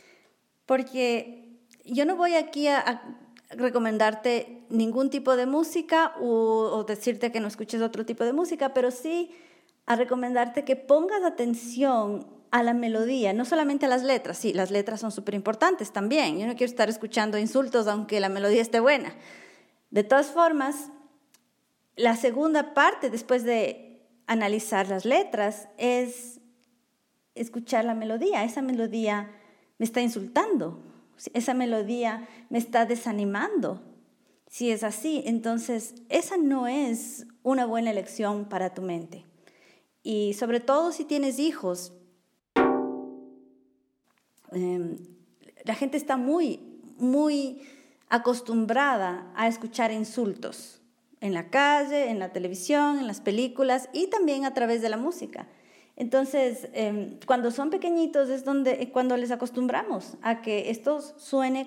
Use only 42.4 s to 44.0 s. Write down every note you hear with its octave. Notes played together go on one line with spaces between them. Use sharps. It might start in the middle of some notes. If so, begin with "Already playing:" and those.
C4 D4 E4 F#4 G4 A#4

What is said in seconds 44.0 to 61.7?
em, la gente está muy, muy acostumbrada a escuchar insultos. en la calle, en la televisión, en las películas y también a través de la música. Entonces, em, cuando son pequeñitos es donde, eh, cuando les acostumbramos a que esto suene